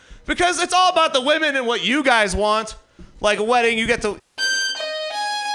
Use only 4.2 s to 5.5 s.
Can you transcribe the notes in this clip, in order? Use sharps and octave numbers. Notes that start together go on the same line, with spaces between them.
G6
D#5
G#5